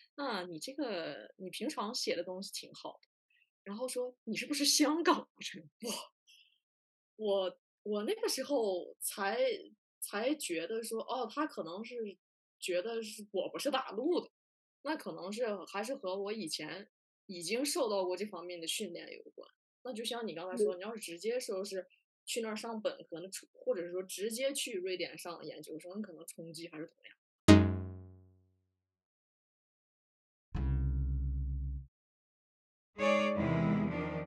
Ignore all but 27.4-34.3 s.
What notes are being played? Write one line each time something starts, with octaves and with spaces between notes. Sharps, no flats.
F#2 G#3 D#4
C2 C#3
G#3 D#4 G#4 C#5 D5
E2 C3 D#3 G#3 E4
D#3 F3 D4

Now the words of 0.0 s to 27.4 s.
那你这个你平常写的东西挺好的，然后说你是不是香港人？我我我那个时候才才觉得说，哦，他可能是觉得是我不是大陆的，那可能是还是和我以前已经受到过这方面的训练有关。那就像你刚才说，你要是直接说是。去那儿上本科，那或者是说直接去瑞典上研究生，可能冲击还是同样。